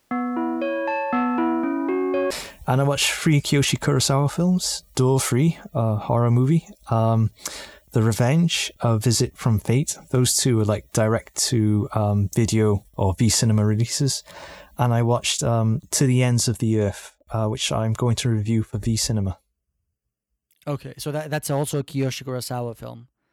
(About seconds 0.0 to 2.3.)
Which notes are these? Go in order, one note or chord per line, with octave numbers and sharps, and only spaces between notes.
B3
E4
C#5
A5
B3
E4
C#4
F#4
C#5